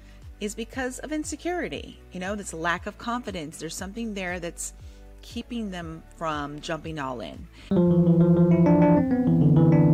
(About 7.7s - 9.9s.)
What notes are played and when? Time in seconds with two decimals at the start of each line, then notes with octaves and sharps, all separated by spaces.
7.71 G3
7.76 F3
7.91 E3
8.07 E3
8.21 F3
8.37 F3
8.51 E4
8.66 D4
8.82 D4
8.97 C4
9.11 B3
9.27 E3
9.41 D3
9.57 E3
9.72 D4